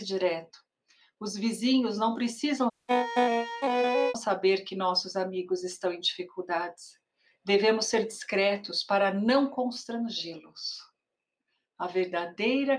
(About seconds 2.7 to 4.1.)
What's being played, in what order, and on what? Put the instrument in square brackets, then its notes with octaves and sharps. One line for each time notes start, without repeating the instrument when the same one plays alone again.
[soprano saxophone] B3 [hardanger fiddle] A#4
[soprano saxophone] B3
A#3
C#4
[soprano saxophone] B3 [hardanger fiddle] B4
[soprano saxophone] B3
C#4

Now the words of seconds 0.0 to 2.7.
direto: Os vizinhos não precisam